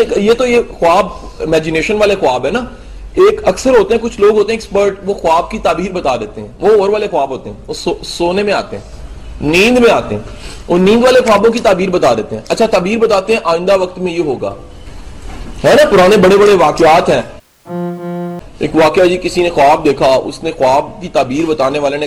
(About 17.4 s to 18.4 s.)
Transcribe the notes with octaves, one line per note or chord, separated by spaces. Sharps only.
F3
F3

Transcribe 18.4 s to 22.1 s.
ایک واقعہ جی کسی نے خواب دیکھا، اس نے خواب کی تعبیر بتانے والے نے